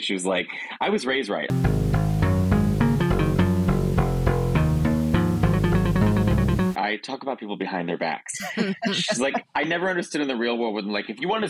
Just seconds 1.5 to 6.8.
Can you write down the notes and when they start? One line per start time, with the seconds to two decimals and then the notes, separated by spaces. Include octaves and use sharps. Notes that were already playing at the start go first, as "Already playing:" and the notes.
Already playing: C3 F3
1.64 G#1
1.93 G#1
2.22 F#2 F#3
2.51 G#1 G#3
2.80 C#3 A#3
3.00 F3
3.10 F#1
3.19 D#3
3.38 F#2 F3
3.68 F#1
3.97 F1
4.26 F1
4.55 D#2 D#3
4.85 D#2
5.14 G#2 F3
5.43 G#1 F3
5.53 F#3
5.64 F3
5.72 G#1 F#3
5.85 F3
5.96 F#3
6.01 G#2 F3
6.16 F#3
6.27 C2 F3
6.38 F#3
6.48 F3
6.59 F#3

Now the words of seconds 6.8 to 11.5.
I talk about people behind their backs. She's like, I never understood in the real world when like if you want to